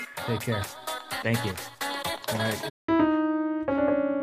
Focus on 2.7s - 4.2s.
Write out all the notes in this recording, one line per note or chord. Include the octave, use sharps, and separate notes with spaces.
E4
D#4
C#4
D4
C#4